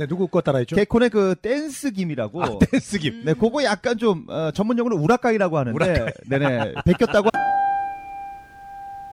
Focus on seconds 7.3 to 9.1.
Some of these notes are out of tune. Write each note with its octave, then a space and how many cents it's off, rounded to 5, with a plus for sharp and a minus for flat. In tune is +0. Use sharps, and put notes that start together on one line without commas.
G5 +20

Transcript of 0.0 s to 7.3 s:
네, 누구 거 따라 했죠? 개콘의 그 댄스 김이라고. 아, 댄스 김. 네, 그거 약간 좀 어, 전문 용어로 우라카이라고 하는데, 우라카이. 네네 베꼈다고